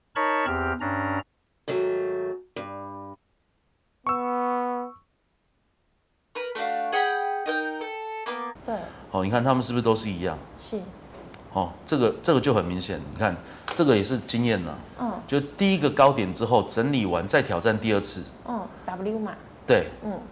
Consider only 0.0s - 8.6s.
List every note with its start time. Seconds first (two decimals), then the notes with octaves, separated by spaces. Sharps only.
0.16 D#4 A#4 C#5 A5 B5 C#6
0.47 E2 C4 G4 F6
0.81 G2 C#4 D4 A#5
1.68 G#2 D#3 F#3 A3
2.56 G2
4.07 B3 C#6 E6
6.35 A#4 B4
6.55 A3 D4 F#4 F5
6.92 G#4 F#5 G5 B5
7.46 D#4 A#4 G5
7.81 A4
8.26 A#3 B3 D6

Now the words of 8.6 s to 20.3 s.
对。哦，你看他们是不是都是一样？是。哦，这个这个就很明显，你看这个也是经验了。嗯。就第一个高点之后整理完再挑战第二次。嗯，W 嘛。对。嗯。